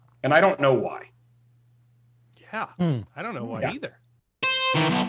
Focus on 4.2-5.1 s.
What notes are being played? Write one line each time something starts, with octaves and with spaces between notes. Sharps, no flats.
C5
D#3 E3
B1 B3